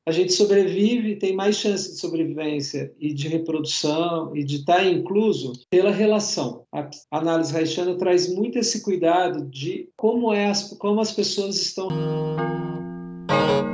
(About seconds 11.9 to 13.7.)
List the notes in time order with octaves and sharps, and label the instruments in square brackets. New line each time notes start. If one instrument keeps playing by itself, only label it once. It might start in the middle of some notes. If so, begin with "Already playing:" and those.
Already playing: [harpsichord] D#3 [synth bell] F3 C4 F4
[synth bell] F3 C4 F4
[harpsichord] C#3 [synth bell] G3 A#3 D#4 A#4 C#5
[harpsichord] D#3
C#3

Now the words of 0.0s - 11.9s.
A gente sobrevive, tem mais chance de sobrevivência e de reprodução e de estar incluso pela relação. A análise haitiana traz muito esse cuidado de como é as, como as pessoas estão